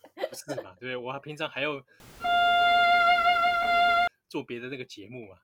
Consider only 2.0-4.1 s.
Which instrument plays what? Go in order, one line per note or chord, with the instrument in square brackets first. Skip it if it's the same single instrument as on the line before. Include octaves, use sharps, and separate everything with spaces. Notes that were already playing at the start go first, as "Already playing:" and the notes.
[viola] F5
F5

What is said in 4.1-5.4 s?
做别的那个节目嘛。